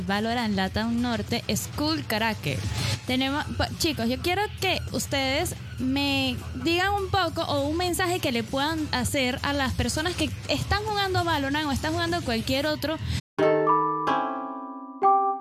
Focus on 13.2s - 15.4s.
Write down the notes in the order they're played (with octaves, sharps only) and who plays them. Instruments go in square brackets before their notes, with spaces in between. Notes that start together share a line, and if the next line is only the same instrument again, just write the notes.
[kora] D#3 A4 [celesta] G4 D#5
[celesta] B5 D6
[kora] C4 C#4 E4
[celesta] G4 G5 D6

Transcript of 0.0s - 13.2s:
Valorant Latam Norte School Caraque. Tenemos, chicos, yo quiero que ustedes me digan un poco o un mensaje que le puedan hacer a las personas que están jugando Valorant o están jugando cualquier otro